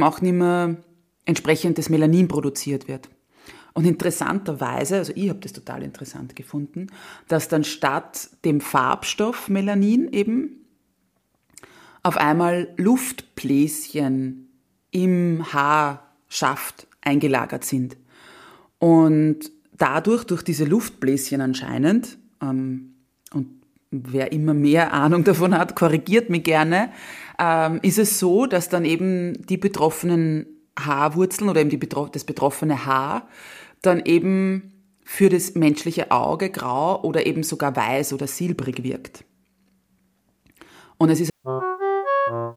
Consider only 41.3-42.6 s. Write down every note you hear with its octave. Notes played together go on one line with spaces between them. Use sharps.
C3
F#4
G4
C#5
A#2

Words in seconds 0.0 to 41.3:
auch nicht mehr entsprechend das Melanin produziert wird. Und interessanterweise, also ich habe das total interessant gefunden, dass dann statt dem Farbstoff Melanin eben auf einmal Luftbläschen im Haarschaft eingelagert sind. Und dadurch, durch diese Luftbläschen anscheinend, ähm, wer immer mehr Ahnung davon hat, korrigiert mich gerne, ähm, ist es so, dass dann eben die betroffenen Haarwurzeln oder eben die, das betroffene Haar dann eben für das menschliche Auge grau oder eben sogar weiß oder silbrig wirkt. Und es ist